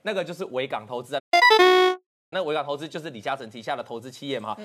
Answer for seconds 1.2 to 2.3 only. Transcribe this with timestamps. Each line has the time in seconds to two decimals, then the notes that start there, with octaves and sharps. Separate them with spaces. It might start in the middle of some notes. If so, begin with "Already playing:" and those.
1.33 F5
1.42 B5
1.50 A4
1.59 F#4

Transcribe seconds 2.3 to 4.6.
那维港投资就是李嘉诚旗下的投资企业嘛。